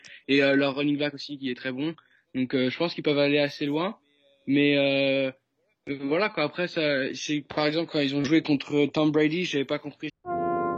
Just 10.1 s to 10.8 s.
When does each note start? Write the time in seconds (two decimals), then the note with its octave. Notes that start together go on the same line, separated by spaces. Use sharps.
10.26 G1 F2 C#3 G3 F4